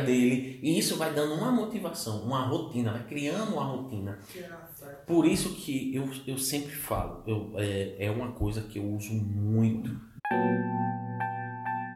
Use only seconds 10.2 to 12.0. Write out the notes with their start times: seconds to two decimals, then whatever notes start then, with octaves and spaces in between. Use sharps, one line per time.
10.25 G#5
10.31 A#2 F#3 B3 G5 A5
11.20 G5 A5
11.65 G5 A5